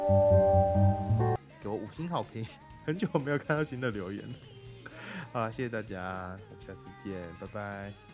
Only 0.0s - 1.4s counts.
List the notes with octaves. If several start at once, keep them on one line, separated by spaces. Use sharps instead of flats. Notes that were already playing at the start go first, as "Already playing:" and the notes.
Already playing: D4 G4
G2
F#2 G4 C5
F#2
G2 D#4
A2
F#4 A4 C5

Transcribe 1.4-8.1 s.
给我五星好评。很久没有看到新的留言了。好，谢谢大家，我们下次见，拜拜。